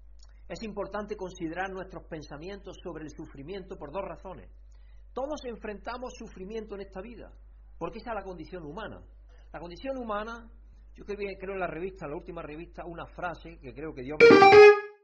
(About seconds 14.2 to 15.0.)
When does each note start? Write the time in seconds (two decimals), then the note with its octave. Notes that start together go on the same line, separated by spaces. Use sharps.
14.21 A#4
14.31 G4
14.42 G5
14.52 G#4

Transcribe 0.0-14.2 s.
Es importante considerar nuestros pensamientos sobre el sufrimiento por dos razones. Todos enfrentamos sufrimiento en esta vida, porque esa es la condición humana. La condición humana yo creo, creo en la revista, la última revista, una frase que creo que Dios